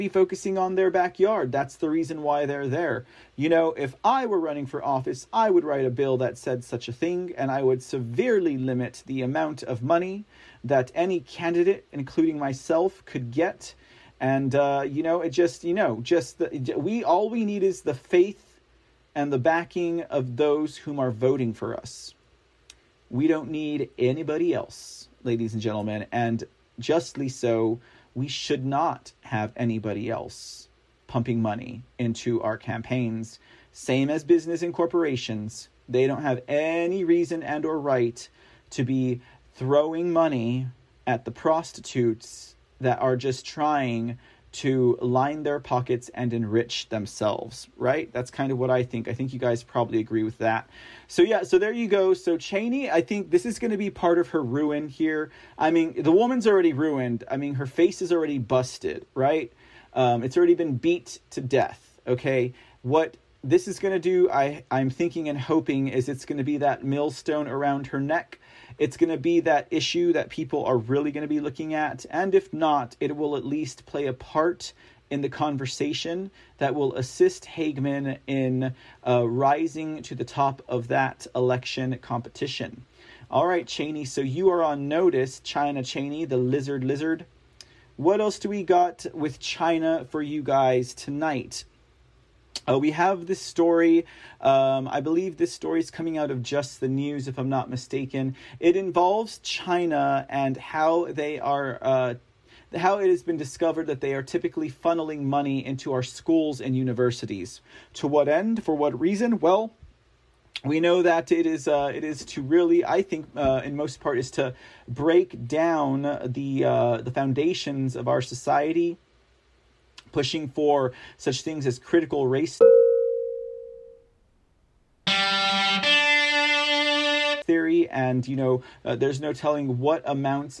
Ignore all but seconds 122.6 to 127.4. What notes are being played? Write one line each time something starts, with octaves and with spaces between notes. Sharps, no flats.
A#4 C5
G3
D4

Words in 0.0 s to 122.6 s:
be focusing on their backyard. That's the reason why they're there. You know, if I were running for office, I would write a bill that said such a thing, and I would severely limit the amount of money that any candidate, including myself, could get. And, uh, you know, it just, you know, just the, we, all we need is the faith and the backing of those whom are voting for us. We don't need anybody else, ladies and gentlemen, and justly so, we should not have anybody else pumping money into our campaigns. Same as business and corporations. They don't have any reason and or right to be throwing money at the prostitutes that are just trying to line their pockets and enrich themselves, right? That's kind of what I think. I think you guys probably agree with that. So, yeah, so there you go. So, Cheney, I think this is going to be part of her ruin here. I mean, the woman's already ruined. I mean, her face is already busted, right? Um, it's already been beat to death, okay? What this is going to do, I, I'm thinking and hoping, is it's going to be that millstone around her neck it's going to be that issue that people are really going to be looking at. And if not, it will at least play a part in the conversation that will assist Hageman in uh, rising to the top of that election competition. All right, Cheney, so you are on notice, China Cheney, the lizard lizard. What else do we got with China for you guys tonight? Uh, we have this story. Um, I believe this story is coming out of Just the News, if I'm not mistaken. It involves China and how they are. Uh, how it has been discovered that they are typically funneling money into our schools and universities. To what end? For what reason? Well, we know that it is uh, it is to really I think uh, in most part is to break down the uh, the foundations of our society pushing for such things as critical race